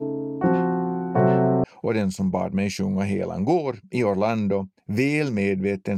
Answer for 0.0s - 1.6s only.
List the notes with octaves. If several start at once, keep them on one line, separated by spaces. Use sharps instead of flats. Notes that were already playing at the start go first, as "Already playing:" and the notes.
Already playing: C#3 A3 D#4
F3 C4 F#4
C3 F#3 A3 C4 F#4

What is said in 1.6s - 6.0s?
och den som bad mig sjunga Helan går i Orlando, väl medveten